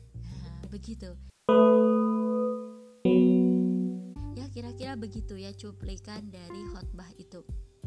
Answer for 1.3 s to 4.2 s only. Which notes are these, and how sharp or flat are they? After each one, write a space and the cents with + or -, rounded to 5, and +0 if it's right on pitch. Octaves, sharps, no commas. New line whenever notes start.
A3 +0 B4 +15 D#6 -10
F#3 +0 B3 +0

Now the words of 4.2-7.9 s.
ya kira-kira begitu ya cuplikan dari khotbah itu